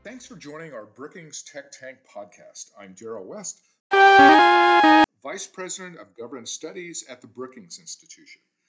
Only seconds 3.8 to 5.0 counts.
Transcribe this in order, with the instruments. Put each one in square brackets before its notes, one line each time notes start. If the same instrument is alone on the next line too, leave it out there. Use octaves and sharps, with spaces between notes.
[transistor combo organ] G4 [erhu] G5
[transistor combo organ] C#4
D#4
[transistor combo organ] F4 [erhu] G#5
[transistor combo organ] D#4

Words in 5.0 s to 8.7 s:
Vice President of Governance Studies at the Brookings Institution,